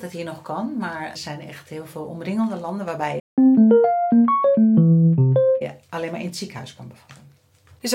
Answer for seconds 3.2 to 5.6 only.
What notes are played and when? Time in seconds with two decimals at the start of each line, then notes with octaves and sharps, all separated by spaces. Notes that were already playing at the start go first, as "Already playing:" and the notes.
3.38 C4
3.57 A3
3.71 A#4
3.84 F5
4.12 A#3
4.28 C#6
4.44 C#5
4.57 A3
4.77 E3
5.18 C3
5.36 C5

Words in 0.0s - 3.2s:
het hier nog kan. Maar er zijn echt heel veel omringende landen waarbij